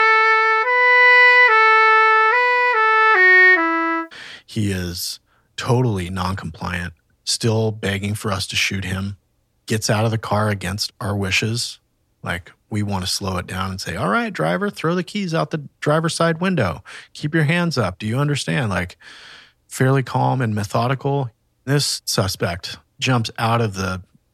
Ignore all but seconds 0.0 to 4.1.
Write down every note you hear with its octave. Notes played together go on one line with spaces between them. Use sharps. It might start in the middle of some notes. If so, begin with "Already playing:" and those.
Already playing: A4
B4
A4
B4
A4
F#4
E4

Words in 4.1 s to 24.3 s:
He is totally non-compliant, still begging for us to shoot him, gets out of the car against our wishes. Like we want to slow it down and say, all right, driver, throw the keys out the driver's side window. Keep your hands up. Do you understand? Like fairly calm and methodical. This suspect jumps out of the